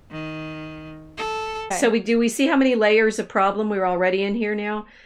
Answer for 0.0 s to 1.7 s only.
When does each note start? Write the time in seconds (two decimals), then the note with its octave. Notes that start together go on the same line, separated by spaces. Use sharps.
0.11 D#3
1.18 A4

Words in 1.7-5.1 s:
so we do we see how many layers of problem we're already in here now